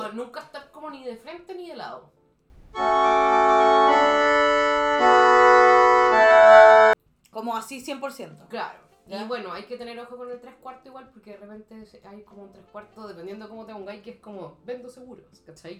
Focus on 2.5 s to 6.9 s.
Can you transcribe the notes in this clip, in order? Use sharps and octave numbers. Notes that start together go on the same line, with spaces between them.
A3 C#4 F#4 A4 C#6
D6
D6
D6
C#6
D4 A4 B5
B3 F#4 A4
A3 E4 A4 A5
F#5
F#5
F#5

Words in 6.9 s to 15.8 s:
Como así 100%. Claro. Ya. Y bueno, hay que tener ojo con el tres cuartos igual, porque de repente hay como un tres cuartos, dependiendo de cómo te pongáis, que es como, vendo seguros, ¿cachai?